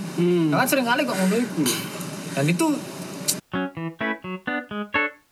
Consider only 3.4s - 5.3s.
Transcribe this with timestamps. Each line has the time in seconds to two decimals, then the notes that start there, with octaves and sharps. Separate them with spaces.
3.54 F#3 C#4
3.77 E3
4.01 A3 C#4 E4 B4
4.24 F#3
4.47 B3 D4
4.71 G#3
4.94 D4 A4 C#5